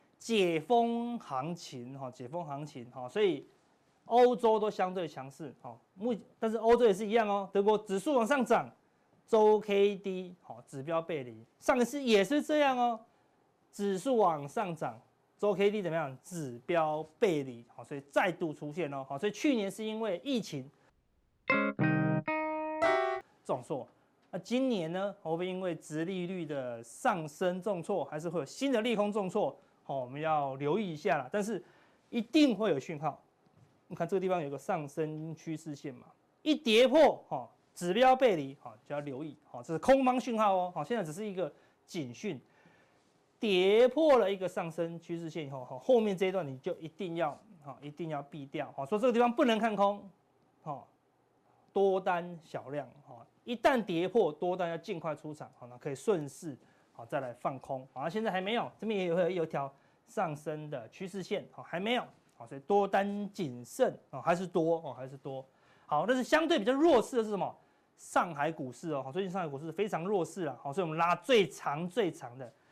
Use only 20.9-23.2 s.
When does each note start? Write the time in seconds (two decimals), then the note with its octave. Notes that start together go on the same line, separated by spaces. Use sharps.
21.50 G#3 C#4 C5
21.79 C2 D#3 D#4
22.28 D#4
22.82 F#4 G4 E5